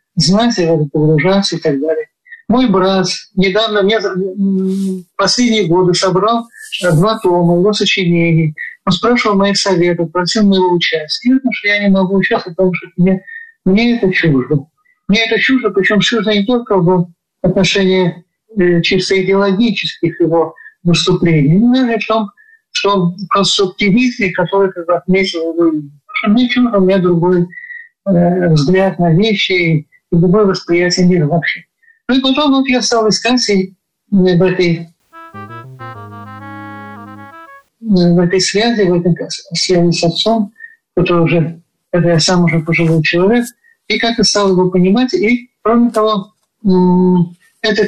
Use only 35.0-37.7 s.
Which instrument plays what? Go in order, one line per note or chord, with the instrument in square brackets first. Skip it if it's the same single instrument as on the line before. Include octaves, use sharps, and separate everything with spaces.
[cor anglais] E4
[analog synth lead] G#2 [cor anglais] G4
[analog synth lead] A#2 [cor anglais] E4
[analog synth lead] C3
[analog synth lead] A#2 [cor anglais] C4
[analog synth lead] G#2 [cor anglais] A#3
[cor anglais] A#3
C4
C#4
A#3
C4
C#4
E4
C#5